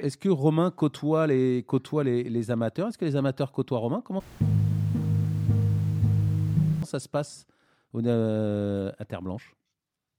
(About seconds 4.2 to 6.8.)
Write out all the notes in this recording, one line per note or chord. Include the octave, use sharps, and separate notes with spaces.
G#2 D#3 A#3
G#2 D#3 A#3
G#2 D#3 A#3
G#2 D#3 A#3
D#3 F#3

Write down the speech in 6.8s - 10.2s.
ça se passe à Terre Blanche